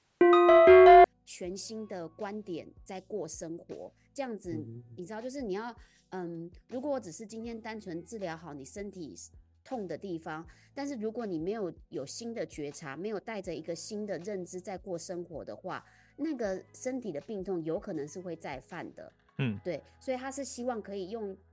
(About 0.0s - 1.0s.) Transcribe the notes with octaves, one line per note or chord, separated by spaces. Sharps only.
F4
D#6
E5
F#4
F5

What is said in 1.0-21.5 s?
全新的观点在过生活，这样子嗯你知道，就是你要，嗯，如果我只是今天单纯治疗好你身体痛的地方，但是如果你没有有新的觉察，没有带着一个新的认知在过生活的话，那个身体的病痛有可能是会再犯的。嗯对，所以他是希望可以用